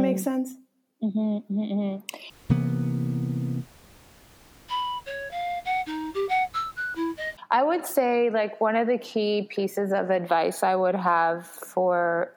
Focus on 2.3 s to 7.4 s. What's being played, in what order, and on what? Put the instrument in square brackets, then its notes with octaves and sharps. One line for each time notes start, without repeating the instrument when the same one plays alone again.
[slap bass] C3 E3 A#3 B3
[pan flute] B5
C#5
F5
F#5
D#4
G4
F#5
E6
F#6
E4
D#5